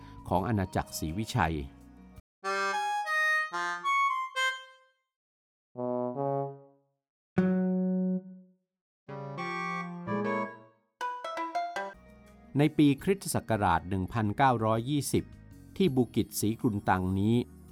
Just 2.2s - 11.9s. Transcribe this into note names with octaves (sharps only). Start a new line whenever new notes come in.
G3
G#5
D#5
F3
C#6
C6
C5
B2
C#3
F#3
C#3 G3
F3 G4 C#6 D6
A#2 G#3 A3 E4 G#4 D5
A3 E4 A#4 C#5
B4
E5
E4
F5
G3